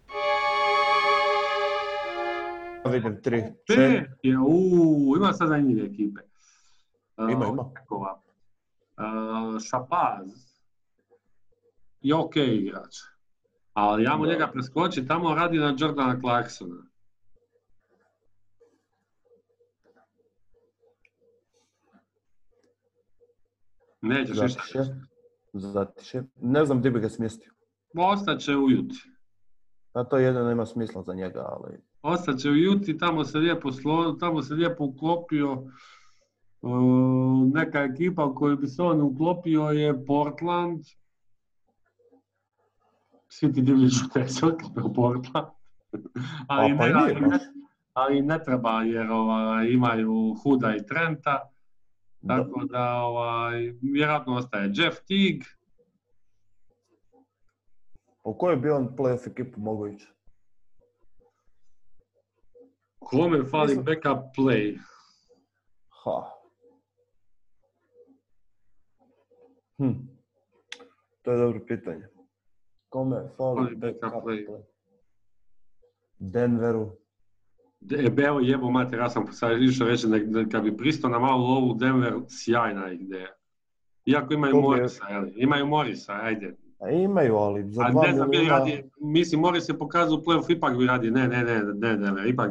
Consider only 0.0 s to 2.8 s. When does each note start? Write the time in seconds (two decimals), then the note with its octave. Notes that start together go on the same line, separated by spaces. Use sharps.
0.15 G#4 D5 C#6
2.07 F4